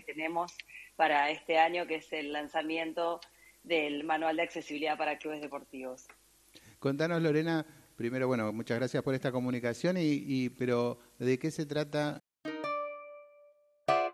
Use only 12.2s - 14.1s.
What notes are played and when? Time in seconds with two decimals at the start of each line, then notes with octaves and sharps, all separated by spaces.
12.45 D#4 A#4
12.64 D5
13.88 F4 G#4 C5 D5 E5 F#5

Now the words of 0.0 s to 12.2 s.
tenemos para este año, que es el lanzamiento del Manual de Accesibilidad para Clubes Deportivos. Contanos, Lorena, primero, bueno, muchas gracias por esta comunicación, y, pero ¿de qué se trata?